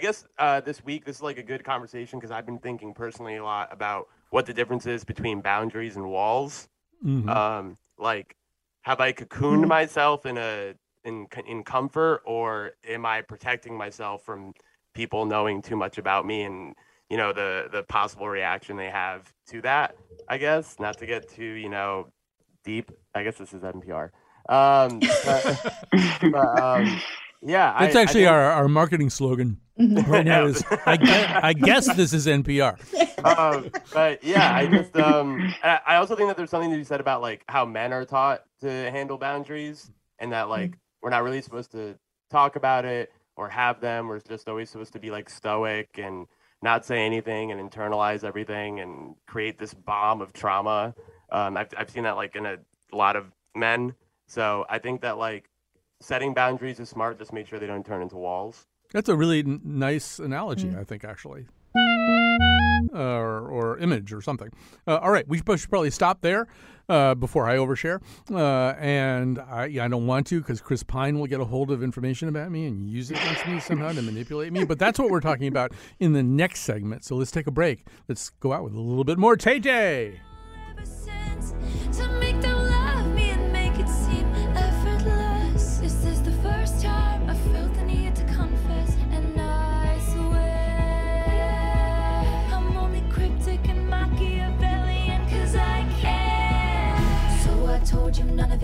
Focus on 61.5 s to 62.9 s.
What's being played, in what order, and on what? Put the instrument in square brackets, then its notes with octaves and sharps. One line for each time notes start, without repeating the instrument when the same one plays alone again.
[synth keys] A#3 [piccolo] F#5
[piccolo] F5
E5
[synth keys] A#3
[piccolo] F5
[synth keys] E2 [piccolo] F#5
[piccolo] G#5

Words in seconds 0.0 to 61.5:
guess uh, this week this is like a good conversation because I've been thinking personally a lot about what the difference is between boundaries and walls. Mhm. Um, like, have I cocooned myself in a in in comfort, or am I protecting myself from people knowing too much about me and you know the the possible reaction they have to that? I guess not to get too you know deep. I guess this is NPR. Um, but, but, um, yeah, That's I actually think- our, our marketing slogan right now. Is I guess, I guess this is NPR. um, but yeah, I just um, I I also think that there's something to be said about like how men are taught to handle boundaries, and that like we're not really supposed to talk about it or have them, or just always supposed to be like stoic and not say anything and internalize everything and create this bomb of trauma. Um, I've, I've seen that like in a lot of men. So I think that like setting boundaries is smart. Just make sure they don't turn into walls. That's a really n- nice analogy, I think, actually,